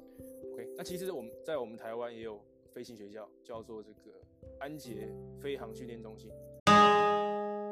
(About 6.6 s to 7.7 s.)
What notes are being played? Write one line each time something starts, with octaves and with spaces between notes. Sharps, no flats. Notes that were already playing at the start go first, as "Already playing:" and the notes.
G#3